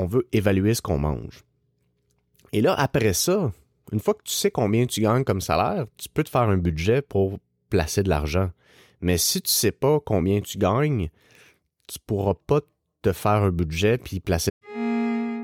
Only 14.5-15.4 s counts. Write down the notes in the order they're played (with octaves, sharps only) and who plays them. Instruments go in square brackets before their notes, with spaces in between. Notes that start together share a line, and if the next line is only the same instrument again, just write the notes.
[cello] A#3 G#4